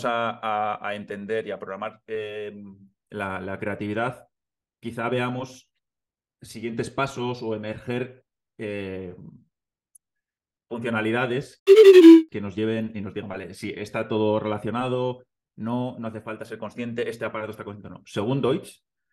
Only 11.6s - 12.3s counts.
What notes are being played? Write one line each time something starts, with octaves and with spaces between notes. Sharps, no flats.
G4
A4
G4
F#4
E4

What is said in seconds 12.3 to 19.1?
que nos lleven y nos digan, vale, si está todo relacionado, no, no hace falta ser consciente, este aparato está consciente no. Según Deutsch,